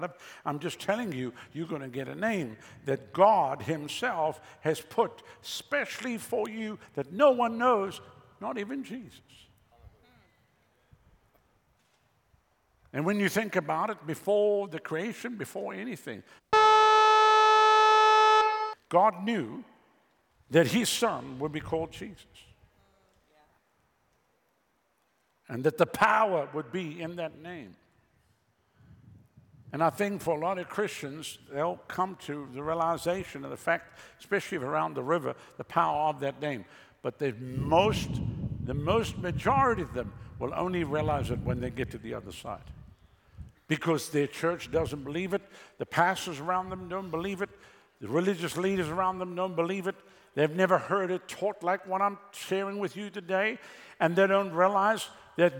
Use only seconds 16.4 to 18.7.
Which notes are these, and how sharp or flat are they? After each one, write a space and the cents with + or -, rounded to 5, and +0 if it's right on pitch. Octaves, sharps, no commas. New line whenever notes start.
A4 -30